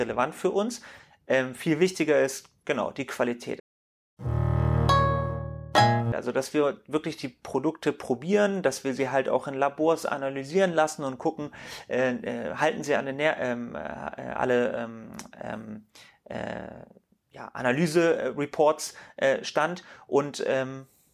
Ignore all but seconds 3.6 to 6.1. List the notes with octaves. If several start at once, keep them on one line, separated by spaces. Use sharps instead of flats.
D#2 A#2
C#5
A#2 G#3 E5 G#5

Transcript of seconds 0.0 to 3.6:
relevant für uns. Ähm, viel wichtiger ist genau die Qualität.